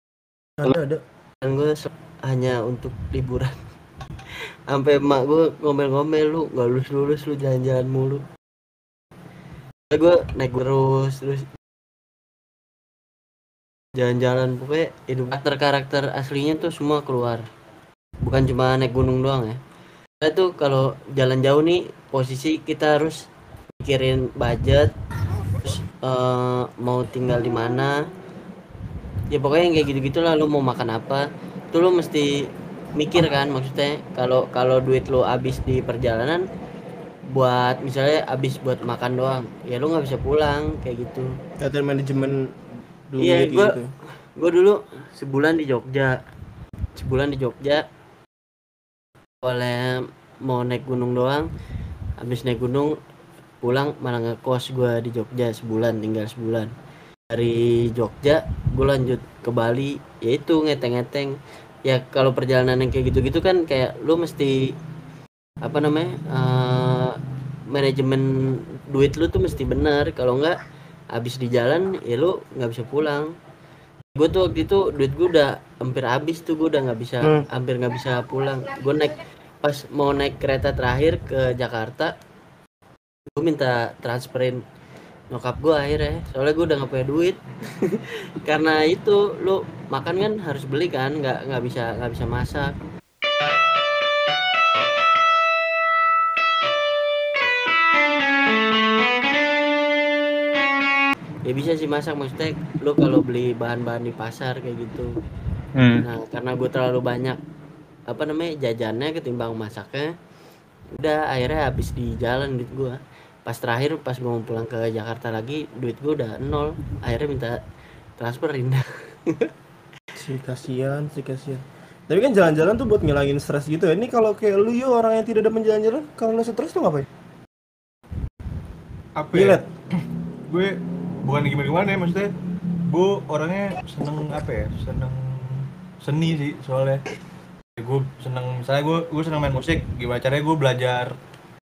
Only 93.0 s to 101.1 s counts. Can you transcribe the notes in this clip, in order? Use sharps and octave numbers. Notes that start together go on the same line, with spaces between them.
D5
F#5
E5
D5
D5
F#5
E5
C#5
D5
E5
E5
E5
D5
C#5
B4
E4
D4
C#4
A3
A3
B3
C#4
D4
C#4
C#4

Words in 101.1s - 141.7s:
ya bisa sih masak maksudnya lu kalau beli bahan-bahan di pasar kayak gitu Hmm. Nah, karena gue terlalu banyak apa namanya jajannya ketimbang masaknya, udah akhirnya habis di jalan duit gue. Pas terakhir pas gue mau pulang ke Jakarta lagi, duit gue udah nol. Akhirnya minta transferin. Si kasihan, si kasihan. Tapi kan jalan-jalan tuh buat ngilangin stres gitu ya. Ini kalau kayak lu yo orang yang tidak ada jalan-jalan, kalau lu stres tuh ngapain? apa ya? Gue bukan gimana gimana ya maksudnya gue orangnya seneng apa ya seneng seni sih soalnya gue seneng misalnya gue gue seneng main musik gimana caranya gue belajar